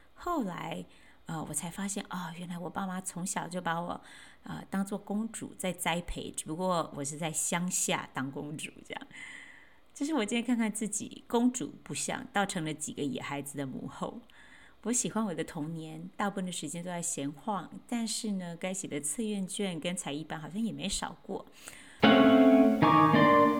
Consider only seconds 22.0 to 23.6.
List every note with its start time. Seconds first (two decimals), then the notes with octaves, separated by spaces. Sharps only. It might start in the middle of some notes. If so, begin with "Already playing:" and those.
22.04 A3 C4 C#4 F5 F#5
22.82 D#3 D#4 G#5 C#6 D6
23.13 A#3 D4 D5 C6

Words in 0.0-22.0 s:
后来，呃，我才发现、哦，原来我爸妈从小就把我呃当做公主在栽培，只不过我是在乡下当公主这样。就是我今天看看自己，公主不像，倒成了几个野孩子的母后。我喜欢我的童年，大部分的时间都在闲晃，但是呢，该写的测验卷跟才艺班好像也没少过。